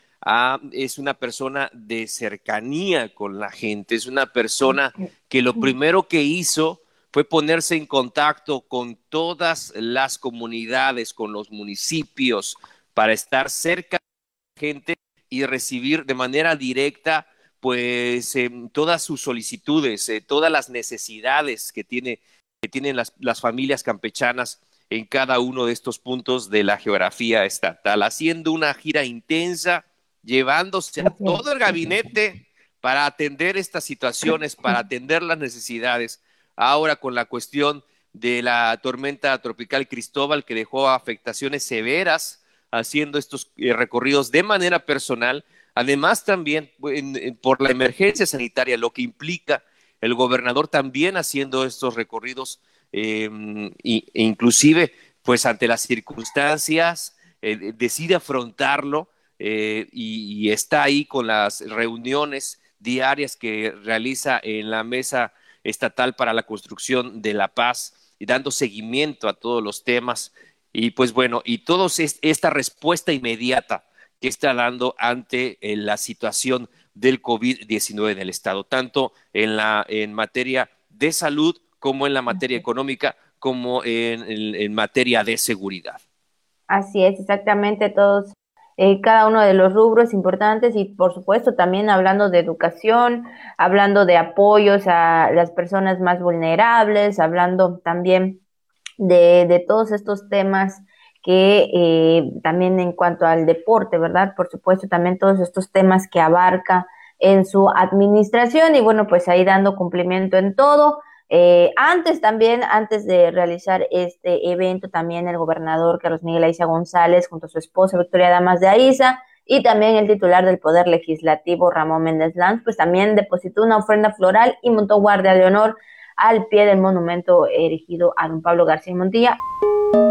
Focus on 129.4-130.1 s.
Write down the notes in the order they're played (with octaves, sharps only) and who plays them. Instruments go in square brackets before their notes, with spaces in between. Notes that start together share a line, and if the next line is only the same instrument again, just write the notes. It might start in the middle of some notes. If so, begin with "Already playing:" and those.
Already playing: [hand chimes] C6
G#4
A#3 D#5